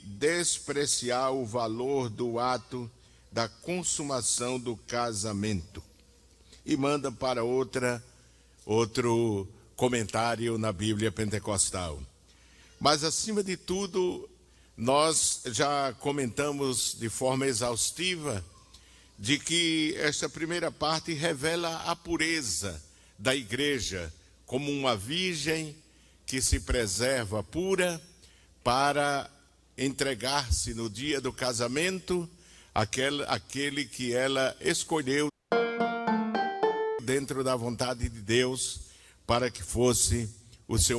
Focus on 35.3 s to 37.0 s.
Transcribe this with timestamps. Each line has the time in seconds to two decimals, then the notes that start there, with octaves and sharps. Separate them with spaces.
35.52 A#3
35.80 A#3
36.07 A3
36.35 G4
36.63 A4